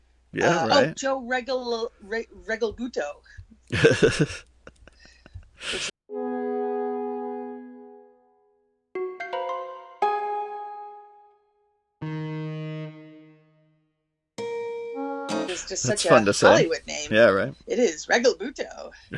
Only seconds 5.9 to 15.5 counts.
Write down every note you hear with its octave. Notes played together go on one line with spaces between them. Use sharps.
B3 G#4
F#4
F5 G6 C7
B4 C5 F5 A#5 B5
C6
G#4 G#5
D#3
A#4
C#4
F2 A3 D#4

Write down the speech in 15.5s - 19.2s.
is just such fun a to say. Hollywood name. yeah, right. It is Regalbuto.